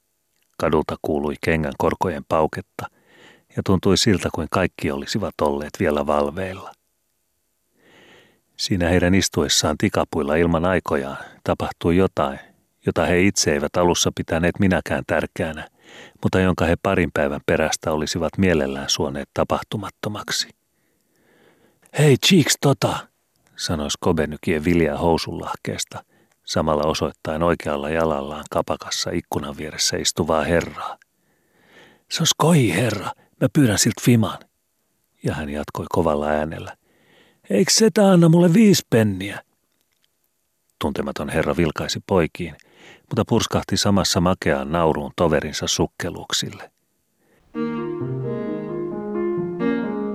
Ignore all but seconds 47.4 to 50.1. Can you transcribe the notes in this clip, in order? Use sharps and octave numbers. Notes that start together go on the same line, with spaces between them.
D#3 A#3
F4
C3
G#3 A#3
D#3
F4
G#3
F4
F3
A#3 C#4
G#3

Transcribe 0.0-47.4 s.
Kadulta kuului kengän korkojen pauketta ja tuntui siltä kuin kaikki olisivat olleet vielä valveilla. Siinä heidän istuessaan tikapuilla ilman aikojaan tapahtui jotain, jota he itse eivät alussa pitäneet minäkään tärkeänä, mutta jonka he parin päivän perästä olisivat mielellään suoneet tapahtumattomaksi. Hei, Cheeks tota, sanoi Skobenykien viljaa housunlahkeesta, samalla osoittaen oikealla jalallaan kapakassa ikkunan vieressä istuvaa herraa. Se on skoi, herra, mä pyydän siltä fiman. Ja hän jatkoi kovalla äänellä. Eikö setä anna mulle viisi penniä? Tuntematon herra vilkaisi poikiin, mutta purskahti samassa makeaan nauruun toverinsa sukkeluksille.